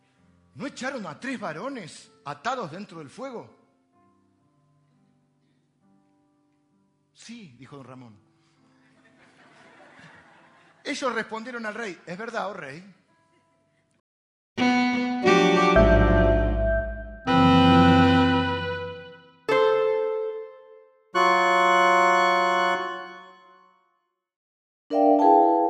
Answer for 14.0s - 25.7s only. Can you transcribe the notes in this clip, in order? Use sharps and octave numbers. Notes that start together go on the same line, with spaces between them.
B3
F3 F#3 D4 F#4 G4
A1 G#2 E5 G6
F#1 E3 F3 C4 B4
A4 C5
F#3 F4 C#6 F#6
D4 A#4 D5 E5 F5 G5
E4 G#4 B4 F5 G5 A5